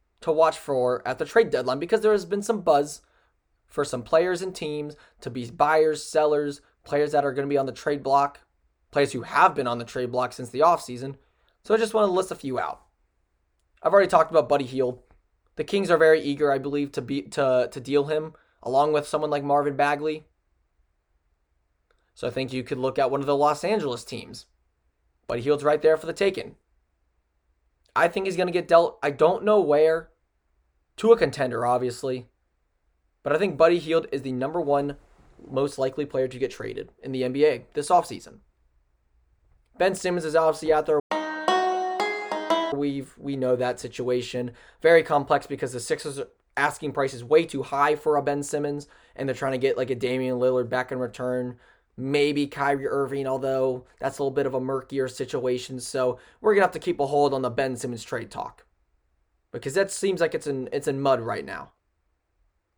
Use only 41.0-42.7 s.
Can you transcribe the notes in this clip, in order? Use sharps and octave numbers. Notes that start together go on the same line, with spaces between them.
D#4
F#4
G#4
D#4
E4